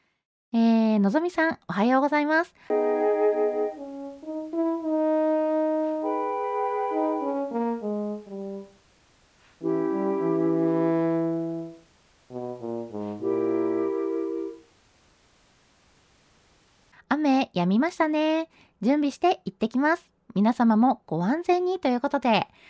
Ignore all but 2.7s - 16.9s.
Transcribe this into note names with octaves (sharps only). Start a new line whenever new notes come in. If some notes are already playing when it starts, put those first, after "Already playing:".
Already playing: B3 D#4 G#4 D#5 G5
B3
C#4
D#4
E4
D#4
G#4 B4 G5 B5
D#4
C#4
A#3
G#3
G3
E3 C#4 E4 G4
G3
E3
B2
A#2
G#2
A#2 E4 G4 A#4